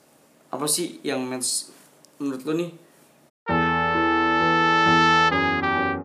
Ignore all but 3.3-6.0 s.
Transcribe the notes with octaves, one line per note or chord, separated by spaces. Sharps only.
E2 A4
E3
E3
E2
F#2 G#4
G4
F#2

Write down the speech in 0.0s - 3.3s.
Apa sih yang match menurut lo nih